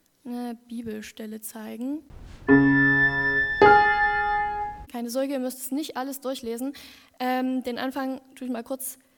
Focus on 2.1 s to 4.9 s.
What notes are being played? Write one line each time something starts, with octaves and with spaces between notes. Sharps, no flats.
C#3 A6
G#4 F6